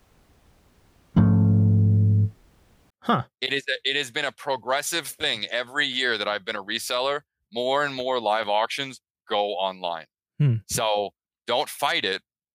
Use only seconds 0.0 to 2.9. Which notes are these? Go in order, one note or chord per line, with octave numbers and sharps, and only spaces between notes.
G#2 F3 A3 C#4